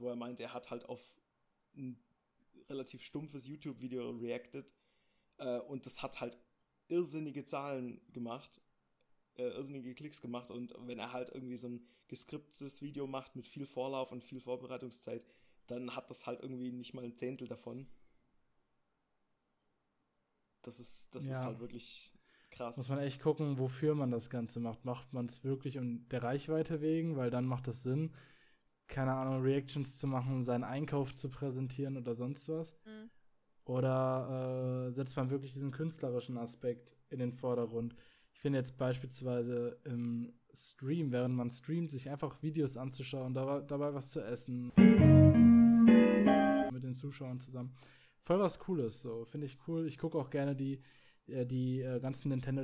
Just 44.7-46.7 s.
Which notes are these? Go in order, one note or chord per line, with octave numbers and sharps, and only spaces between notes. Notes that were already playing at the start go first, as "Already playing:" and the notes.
G3 A#3 E4 G#4 A4
F#2 C#3 D#4 D#5
A#3
G#3 D4 E4 F#4 G#4 B4
C#4 G#4 D#5 E5 G5